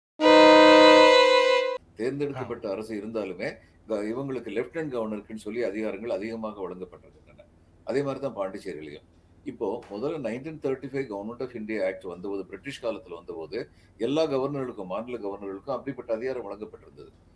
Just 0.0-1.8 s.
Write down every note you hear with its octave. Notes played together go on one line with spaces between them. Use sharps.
D#4 B4 C5